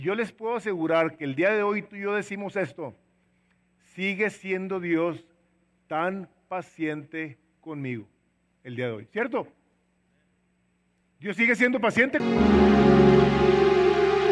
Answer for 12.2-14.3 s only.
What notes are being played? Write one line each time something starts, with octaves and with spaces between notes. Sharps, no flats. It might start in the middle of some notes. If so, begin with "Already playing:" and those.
Already playing: C#3 F#3 A#3 F#4 G#4
C#2 F4 G4
C#3
F#3
F#3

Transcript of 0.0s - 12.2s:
yo les puedo asegurar que el día de hoy tú y yo decimos esto, sigue siendo Dios tan paciente conmigo el día de hoy, ¿cierto? Dios sigue siendo paciente